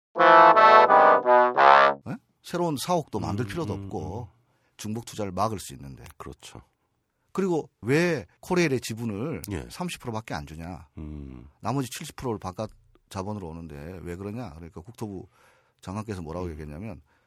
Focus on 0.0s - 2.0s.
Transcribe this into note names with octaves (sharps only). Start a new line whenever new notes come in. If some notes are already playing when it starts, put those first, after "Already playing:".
E3 F3 A3
E2 B2 A3
G2 C3 D#3 G3 G#3 B3
B2
C#2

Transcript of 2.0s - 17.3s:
새로운 사옥도 만들 음, 필요도 음, 없고 음. 중복 투자를 막을 수 있는데. 그렇죠. 그리고 왜 코레일의 지분을 예. 30%밖에 안 주냐. 음. 나머지 70%를 바깥 자본으로 오는데 왜 그러냐. 그러니까 국토부 장관께서 뭐라고 음. 얘기했냐면